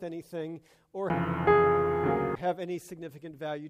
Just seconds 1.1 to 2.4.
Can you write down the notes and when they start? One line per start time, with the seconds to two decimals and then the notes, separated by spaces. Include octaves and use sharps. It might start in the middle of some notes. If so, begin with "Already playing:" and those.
Already playing: F1 F2 C#3 E3
1.47 G#4
2.03 D2 C#3 F#3 A#3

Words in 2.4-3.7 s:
have any significant value